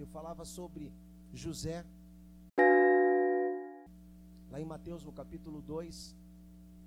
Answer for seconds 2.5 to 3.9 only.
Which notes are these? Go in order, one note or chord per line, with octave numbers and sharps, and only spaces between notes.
D4 F#4 B4 F5 G#5 A#6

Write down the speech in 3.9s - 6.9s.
lá em Mateus no capítulo 2,